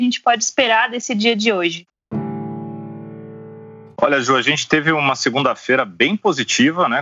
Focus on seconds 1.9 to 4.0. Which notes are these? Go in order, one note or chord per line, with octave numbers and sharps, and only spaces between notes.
A2 D3 E3 G3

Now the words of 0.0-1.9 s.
gente pode esperar desse dia de hoje.